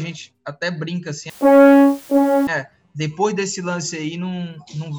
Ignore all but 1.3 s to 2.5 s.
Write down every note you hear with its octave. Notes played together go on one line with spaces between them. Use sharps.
C#4
C#4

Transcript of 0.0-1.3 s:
gente até brinca assim,